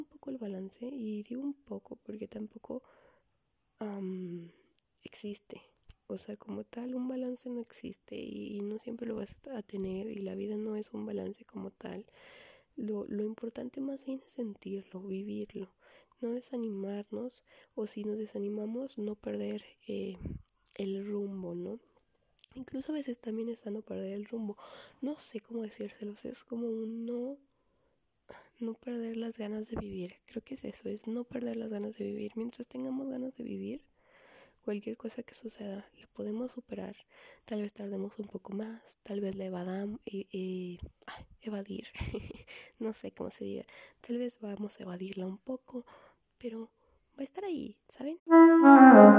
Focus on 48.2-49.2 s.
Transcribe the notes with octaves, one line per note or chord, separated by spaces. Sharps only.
E4
C#4
C4
G#3